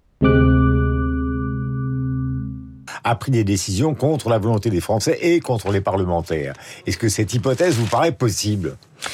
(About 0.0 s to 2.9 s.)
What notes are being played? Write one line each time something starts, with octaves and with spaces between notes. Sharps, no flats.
D2 C3 G#3 C4 D6 F#6